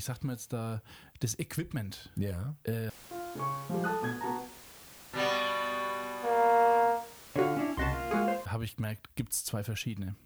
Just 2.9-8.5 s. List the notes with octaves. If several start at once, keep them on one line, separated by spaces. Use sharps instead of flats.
F4
C#3 C#4 C#6
F3 G3 G#3
A4 A5 D#6 F#6
B2 D#6 G#6
B3 F#4 A5 A#5
B2 G3 B3
A#3
D3 F4 F#4 C#5
C#4 D4 E4
C2 C#3 F#4 D#5 A5 C6
A#3 F4
G#3 F#4 G#4
C5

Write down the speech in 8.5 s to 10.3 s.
habe ich gemerkt, gibt es zwei verschiedene.